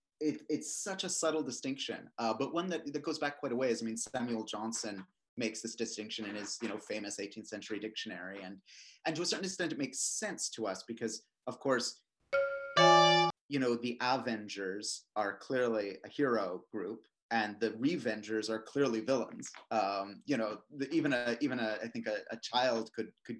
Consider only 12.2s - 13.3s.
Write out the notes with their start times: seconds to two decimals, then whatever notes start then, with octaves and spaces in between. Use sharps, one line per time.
12.33 C#5 F6
12.77 E3 F4 C#5 D5 E5 G#5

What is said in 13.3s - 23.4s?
you know the Avengers are clearly a hero group and the revengers are clearly villains. Um, you know, the, even a even a I think a, a child could could